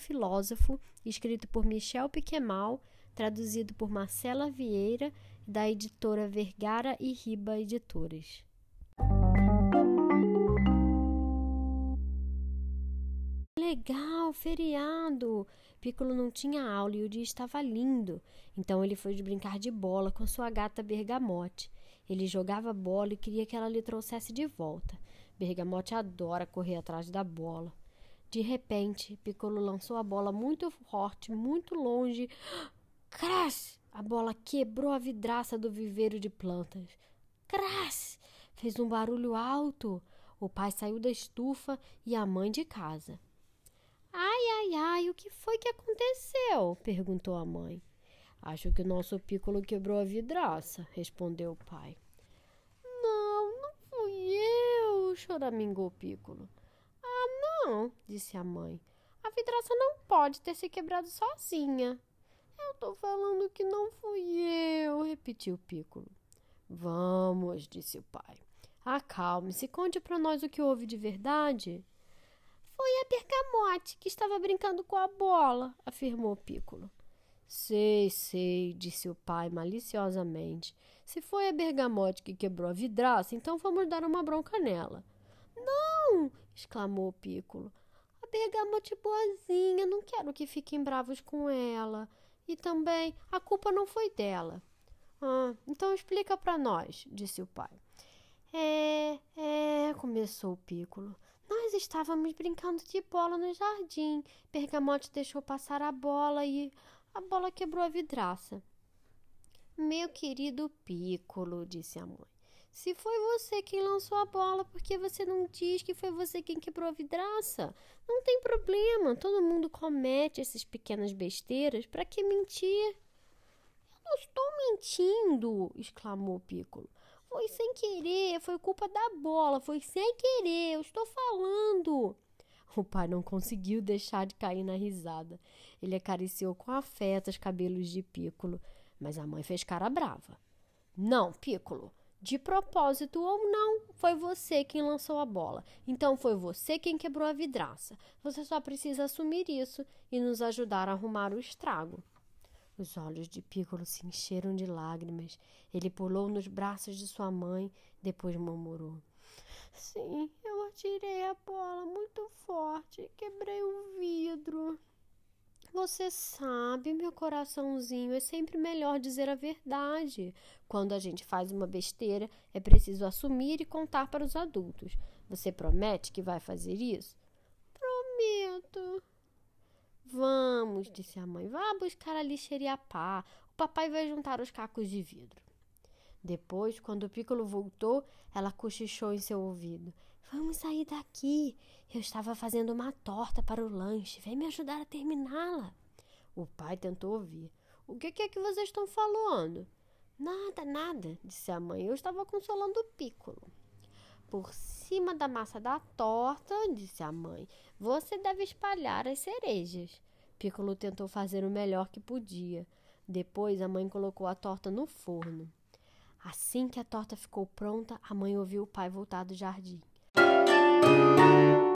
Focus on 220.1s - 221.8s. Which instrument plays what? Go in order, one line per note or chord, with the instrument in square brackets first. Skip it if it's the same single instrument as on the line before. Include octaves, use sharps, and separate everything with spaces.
[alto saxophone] G3 [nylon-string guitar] C#4 [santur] F4 [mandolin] E5 F5 F6
[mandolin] D4 D5 A5
[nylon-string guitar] C#3 G3 [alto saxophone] D4 [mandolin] D#5
[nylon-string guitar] D3 [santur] F#4 [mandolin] A5 A#5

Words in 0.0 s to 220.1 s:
Filósofo, escrito por Michel Piquemal, traduzido por Marcela Vieira, da editora Vergara e Riba Editoras. Legal, feriado! Piccolo não tinha aula e o dia estava lindo. Então ele foi brincar de bola com sua gata Bergamote. Ele jogava bola e queria que ela lhe trouxesse de volta. Bergamote adora correr atrás da bola. De repente, Piccolo lançou a bola muito forte, muito longe. Crash! A bola quebrou a vidraça do viveiro de plantas. Crash! Fez um barulho alto. O pai saiu da estufa e a mãe de casa. Ai, ai, ai, o que foi que aconteceu? perguntou a mãe. Acho que o nosso pícolo quebrou a vidraça, respondeu o pai. Não, não fui eu, choramingou o pícolo. Ah, não, disse a mãe. A vidraça não pode ter se quebrado sozinha. Eu tô falando que não fui eu, repetiu Piccolo. Vamos, disse o pai. Acalme-se, conte para nós o que houve de verdade. Foi a Bergamote que estava brincando com a bola, afirmou Piccolo. Sei, sei, disse o pai maliciosamente. Se foi a Bergamote que quebrou a vidraça, então vamos dar uma bronca nela. Não! exclamou Piccolo. A Bergamote boazinha, não quero que fiquem bravos com ela. E também a culpa não foi dela. Ah, então explica para nós, disse o pai. É, é, começou o Piccolo. Nós estávamos brincando de bola no jardim. Bergamote deixou passar a bola e a bola quebrou a vidraça. Meu querido Piccolo, disse a mãe. Se foi você quem lançou a bola, por que você não diz que foi você quem quebrou a vidraça? Não tem problema, todo mundo comete essas pequenas besteiras. Para que mentir? Eu não estou mentindo, exclamou Piccolo. Foi sem querer, foi culpa da bola, foi sem querer, eu estou falando. O pai não conseguiu deixar de cair na risada. Ele acariciou com afeto os cabelos de Piccolo, mas a mãe fez cara brava. Não, Piccolo, de propósito ou não, foi você quem lançou a bola. Então foi você quem quebrou a vidraça. Você só precisa assumir isso e nos ajudar a arrumar o estrago. Os olhos de Piccolo se encheram de lágrimas. Ele pulou nos braços de sua mãe, depois murmurou: Sim, eu atirei a bola muito forte, quebrei o vidro. Você sabe, meu coraçãozinho, é sempre melhor dizer a verdade. Quando a gente faz uma besteira, é preciso assumir e contar para os adultos. Você promete que vai fazer isso? Prometo. Vamos, disse a mãe. Vá buscar a lixeira e a pá. O papai vai juntar os cacos de vidro. Depois, quando o Piccolo voltou, ela cochichou em seu ouvido. Vamos sair daqui. Eu estava fazendo uma torta para o lanche. Vem me ajudar a terminá-la. O pai tentou ouvir. O que é que vocês estão falando? Nada, nada, disse a mãe. Eu estava consolando o Piccolo. Por cima da massa da torta, disse a mãe, você deve espalhar as cerejas. Piccolo tentou fazer o melhor que podia. Depois a mãe colocou a torta no forno. Assim que a torta ficou pronta, a mãe ouviu o pai voltar do jardim.